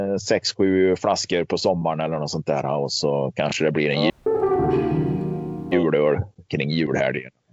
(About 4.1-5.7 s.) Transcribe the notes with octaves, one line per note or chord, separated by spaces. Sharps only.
A4
G#4
G4
F#4
D#2 F4
D#3 F#3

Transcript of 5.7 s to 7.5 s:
julöl kring julhelgen.